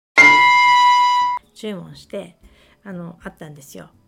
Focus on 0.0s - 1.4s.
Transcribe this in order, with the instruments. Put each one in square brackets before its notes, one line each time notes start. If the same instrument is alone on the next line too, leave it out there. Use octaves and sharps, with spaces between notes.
[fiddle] B5 [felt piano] C7